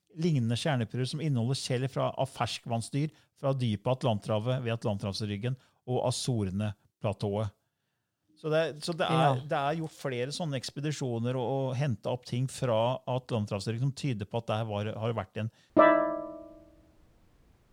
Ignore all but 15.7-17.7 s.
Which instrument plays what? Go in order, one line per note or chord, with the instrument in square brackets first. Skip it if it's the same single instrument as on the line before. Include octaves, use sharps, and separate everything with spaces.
[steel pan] D#4 E4 D5 E5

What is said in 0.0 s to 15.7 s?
lignende kjerneprøver som inneholder skjell av ferskvannsdyr fra dypet av Atlanterhavet ved Atlanterhavsryggen og Azorene-platået. Så, det, så det, er, det er gjort flere sånne ekspedisjoner og, og henta opp ting fra Atlanterhavsryggen som tyder på at det var, har en,